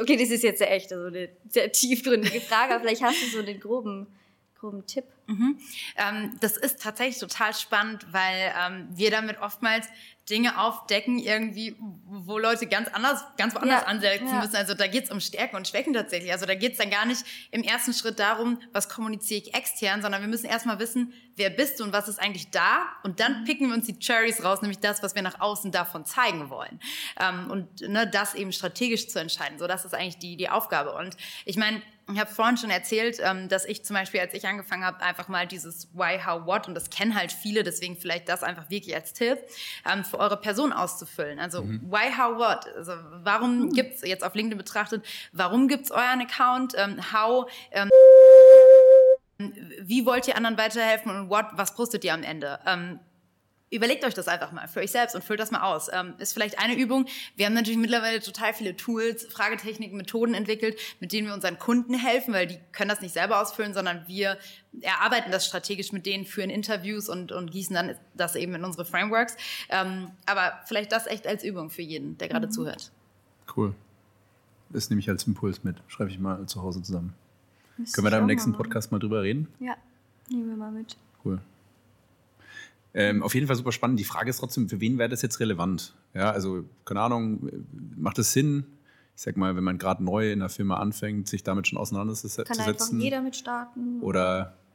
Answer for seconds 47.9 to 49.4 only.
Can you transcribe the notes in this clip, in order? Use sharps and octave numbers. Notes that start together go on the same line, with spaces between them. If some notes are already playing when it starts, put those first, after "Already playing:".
Already playing: C5